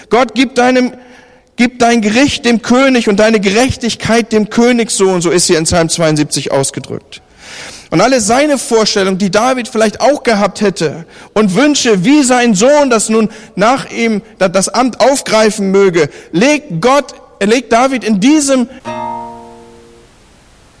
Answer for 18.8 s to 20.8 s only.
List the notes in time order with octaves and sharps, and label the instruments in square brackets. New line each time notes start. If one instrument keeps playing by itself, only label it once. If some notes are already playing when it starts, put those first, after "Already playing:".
[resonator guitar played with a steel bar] A#2 A#3 F4 D#5 A5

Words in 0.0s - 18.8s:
Gott gibt deinem Gib dein Gericht dem König und deine Gerechtigkeit dem Königssohn, so ist hier in Psalm 72 ausgedrückt. Und alle seine Vorstellungen, die David vielleicht auch gehabt hätte und Wünsche, wie sein Sohn das nun nach ihm das Amt aufgreifen möge, legt Gott, er legt David in diesem